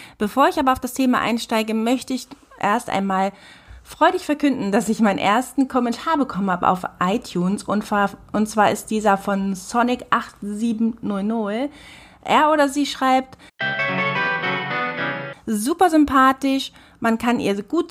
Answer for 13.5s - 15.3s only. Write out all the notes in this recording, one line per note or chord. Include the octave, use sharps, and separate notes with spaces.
C#2 E5 G5
C#5 E5
C#3 F#3
A4 C#5
E2 G4 B4
C#3 F#3 F#4 A4
E2 B3 D4
C#3 E3 G3 C#4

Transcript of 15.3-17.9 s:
super sympathisch, man kann ihr gut